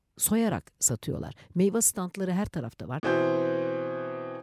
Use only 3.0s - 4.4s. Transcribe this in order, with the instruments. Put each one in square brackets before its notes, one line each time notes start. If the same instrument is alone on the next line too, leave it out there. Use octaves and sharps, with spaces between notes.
[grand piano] B2 E3 C4 G6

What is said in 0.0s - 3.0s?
soyarak satıyorlar. Meyve standları her tarafta var.